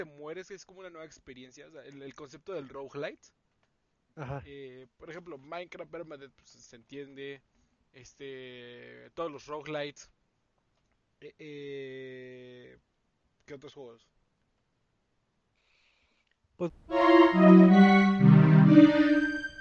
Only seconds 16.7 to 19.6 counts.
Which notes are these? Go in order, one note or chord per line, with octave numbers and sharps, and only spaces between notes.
E4 F4 C#5 A#5 C6
F#3 E4 D#5
G3 F#5 C#6 B6
C3 D#3 G3
D4 D#4 D5
G6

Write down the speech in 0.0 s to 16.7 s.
mueres es como una nueva experiencia, o sea, el, concepto del roguelite. Ajá. Eh, por ejemplo, Minecraft Permadeath pues, se entiende, este, todos los roguelites. Eh, eh, ¿Qué otros juegos? Pues